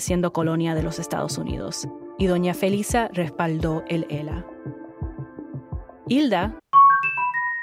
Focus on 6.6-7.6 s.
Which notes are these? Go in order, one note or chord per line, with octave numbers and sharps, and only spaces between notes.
C#6
G6
E7
B5
A#6